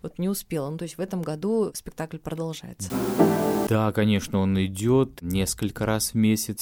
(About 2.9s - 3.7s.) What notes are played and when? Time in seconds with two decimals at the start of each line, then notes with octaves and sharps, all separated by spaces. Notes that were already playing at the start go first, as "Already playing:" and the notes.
Already playing: C#2 B2 G3 C4
3.18 G#2 E3 A3 D4 G4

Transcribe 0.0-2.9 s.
Вот не успела. Ну, то есть в этом году спектакль продолжается.